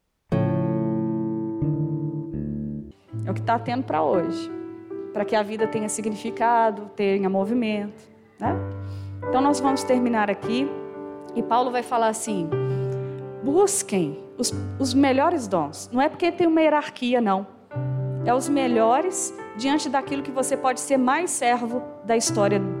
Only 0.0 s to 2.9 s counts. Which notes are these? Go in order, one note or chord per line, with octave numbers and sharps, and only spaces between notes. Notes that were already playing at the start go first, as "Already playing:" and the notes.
A2 C#3 F3 A3
D3 D#3
D2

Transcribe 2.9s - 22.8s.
é o que está tendo para hoje, para que a vida tenha significado, tenha movimento. Né? Então nós vamos terminar aqui e Paulo vai falar assim: busquem os, os melhores dons. Não é porque tem uma hierarquia, não. É os melhores diante daquilo que você pode ser mais servo da história